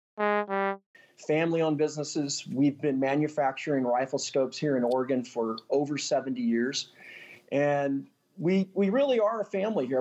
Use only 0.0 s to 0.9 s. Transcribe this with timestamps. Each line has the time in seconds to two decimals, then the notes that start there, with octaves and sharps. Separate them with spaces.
0.19 G#3
0.49 G3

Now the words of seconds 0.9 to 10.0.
family owned businesses. We've been manufacturing rifle scopes here in Oregon for over 70 years. And we we really are a family here.